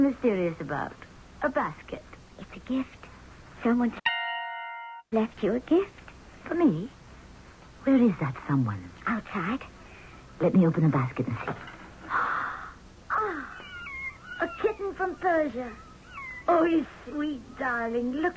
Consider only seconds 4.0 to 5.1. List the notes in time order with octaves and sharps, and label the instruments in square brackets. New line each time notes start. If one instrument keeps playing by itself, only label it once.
[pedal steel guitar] F5 F#5 A#5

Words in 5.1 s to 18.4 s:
left you a gift. For me? Where is that someone? Outside. Let me open the basket and see. Ah, a kitten from Persia. Oh, you sweet darling. Look